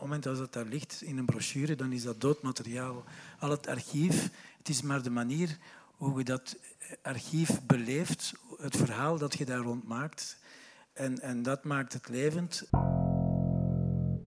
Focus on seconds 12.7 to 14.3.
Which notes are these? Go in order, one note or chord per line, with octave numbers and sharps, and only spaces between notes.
F1